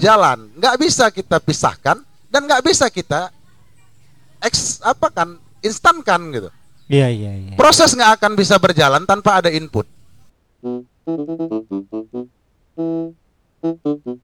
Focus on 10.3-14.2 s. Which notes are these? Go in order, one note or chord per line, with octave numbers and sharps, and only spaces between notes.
B2
E3
D3
E3
E3
A2
G2
A2
B2
E3
E3
D3
B2